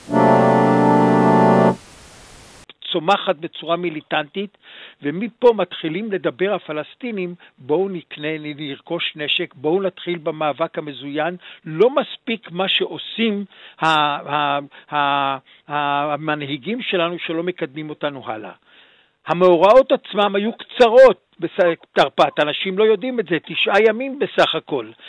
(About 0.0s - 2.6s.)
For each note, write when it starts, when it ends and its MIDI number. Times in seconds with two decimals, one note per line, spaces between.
0.10 1.69 48
0.10 1.69 54
0.10 1.69 57
0.10 1.69 58
0.10 1.69 62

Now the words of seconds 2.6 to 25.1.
צומחת בצורה מיליטנטית, ומפה מתחילים לדבר הפלסטינים, בואו נקנה, נרכוש נשק, בואו נתחיל במאבק המזוין. לא מספיק מה שעושים המנהיגים שלנו שלא מקדמים אותנו הלאה. המאורעות עצמם היו קצרות, בתרפ"ט, אנשים לא יודעים את זה, תשעה ימים בסך הכל,